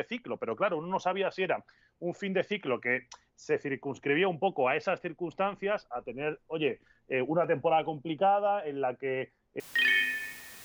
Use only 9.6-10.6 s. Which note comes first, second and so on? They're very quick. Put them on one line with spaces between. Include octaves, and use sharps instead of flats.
A#6 G7 D#7 A6 C#7